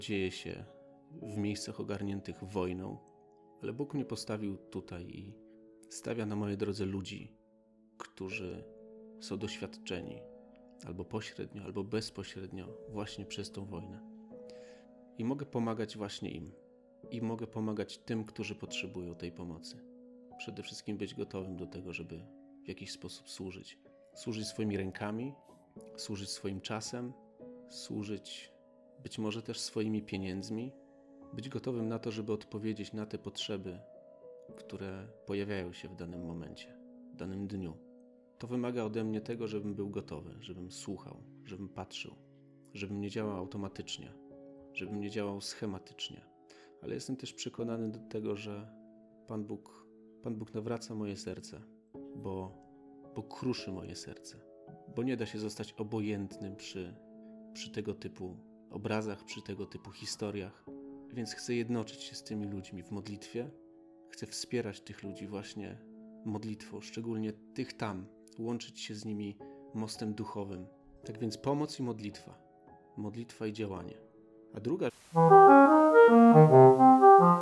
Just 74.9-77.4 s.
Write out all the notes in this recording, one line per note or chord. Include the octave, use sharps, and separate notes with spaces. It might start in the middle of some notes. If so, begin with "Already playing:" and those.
E3
G4
C#4
D#4
A#4
A#3
D#3
C3
C4
G4
F3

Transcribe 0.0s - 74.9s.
dzieje się w miejscach ogarniętych wojną, ale Bóg mnie postawił tutaj i stawia na mojej drodze ludzi, którzy są doświadczeni albo pośrednio, albo bezpośrednio właśnie przez tą wojnę. I mogę pomagać właśnie im. I mogę pomagać tym, którzy potrzebują tej pomocy. Przede wszystkim być gotowym do tego, żeby w jakiś sposób służyć. Służyć swoimi rękami, służyć swoim czasem, służyć być może też swoimi pieniędzmi, być gotowym na to, żeby odpowiedzieć na te potrzeby, które pojawiają się w danym momencie, w danym dniu. To wymaga ode mnie tego, żebym był gotowy, żebym słuchał, żebym patrzył, żebym nie działał automatycznie, żebym nie działał schematycznie. Ale jestem też przekonany do tego, że Pan Bóg, Pan Bóg nawraca moje serce, bo, bo kruszy moje serce, bo nie da się zostać obojętnym przy, przy tego typu obrazach, przy tego typu historiach. Więc chcę jednoczyć się z tymi ludźmi w modlitwie, chcę wspierać tych ludzi właśnie modlitwą, szczególnie tych tam, łączyć się z nimi mostem duchowym. Tak więc pomoc i modlitwa, modlitwa i działanie. A druga